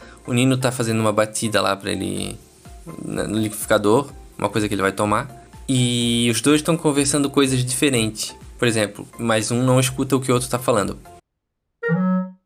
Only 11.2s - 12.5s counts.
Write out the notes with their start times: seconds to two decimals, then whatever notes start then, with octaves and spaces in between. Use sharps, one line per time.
11.83 A#4
11.89 E3
11.94 F#3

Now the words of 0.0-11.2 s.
O Nino tá fazendo uma batida lá para ele no liquidificador, uma coisa que ele vai tomar. E os dois estão conversando coisas diferentes. Por exemplo, mas um não escuta o que o outro tá falando.